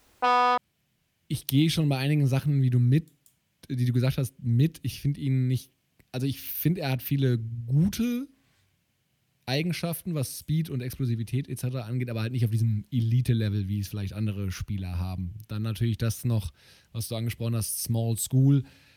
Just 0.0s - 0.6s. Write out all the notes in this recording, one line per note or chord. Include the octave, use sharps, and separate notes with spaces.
B3